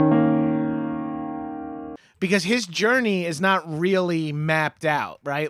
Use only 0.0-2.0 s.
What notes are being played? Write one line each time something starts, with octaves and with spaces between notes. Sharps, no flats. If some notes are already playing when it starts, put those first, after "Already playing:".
Already playing: D#3 C#4
A#3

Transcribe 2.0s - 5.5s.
because his journey is not really mapped out right?